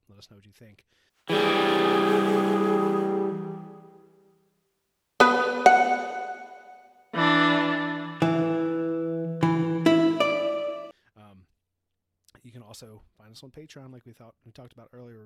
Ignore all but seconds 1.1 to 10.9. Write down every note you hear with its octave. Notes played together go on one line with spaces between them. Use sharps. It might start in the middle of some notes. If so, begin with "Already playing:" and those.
E3 G3 G#4
B3 B4
F#5
E3 D4
E3
E3
E4
D5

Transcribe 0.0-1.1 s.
Let us know what you think.